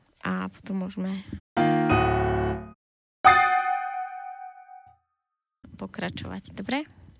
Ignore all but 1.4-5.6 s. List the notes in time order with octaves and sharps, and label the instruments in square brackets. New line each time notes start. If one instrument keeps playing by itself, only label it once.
[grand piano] D#3 A#3 F4
D1 A2 F#4 D#6 D#7
[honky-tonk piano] F#5 G5 D#6 A6 C7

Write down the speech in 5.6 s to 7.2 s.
pokračovať. Dobre?